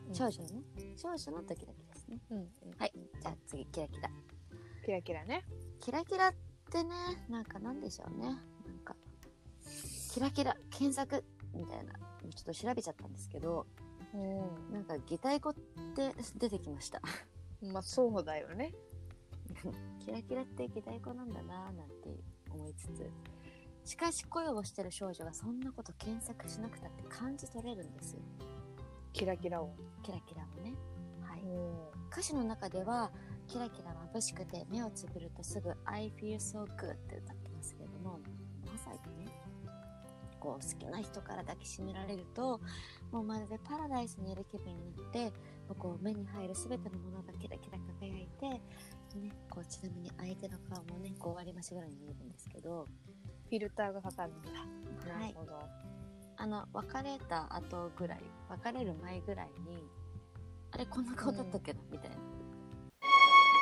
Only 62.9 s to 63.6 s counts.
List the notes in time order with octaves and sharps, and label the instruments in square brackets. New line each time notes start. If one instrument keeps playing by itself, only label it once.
[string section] C#6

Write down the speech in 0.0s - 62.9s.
少女ね。少女のドキドキですね。うん。はい。じゃあ次キラキラ。キラキラね。キラキラってねなんかなんでしょうね。なんかキラキラ検索みたいな。ちょっと調べちゃったんですけどうん。なんか擬態語って出てきました。まあそうだよね。キラキラって擬態語なんだなぁなんて思いつつ。しかし恋をしてる少女がそんなこと検索しなくたって感じ取れるんですよ。キラキラを。キラキラをね。はい。うん。歌詞の中では キラキラ眩しくて目をつぶるとすぐ I feel so good って歌ってますけれども まさにねこう好きな人から抱きしめられるともうまるでパラダイスにいる気分になってこう目に入る全てのものがキラキラ輝いて、ね、こうちなみに相手の顔もね5割増しぐらいに見えるんですけど。フィルターがかかるんだ。はないるほど。あの別れた後ぐらい別れる前ぐらいにあれこんな顔だったっけな、みたいな。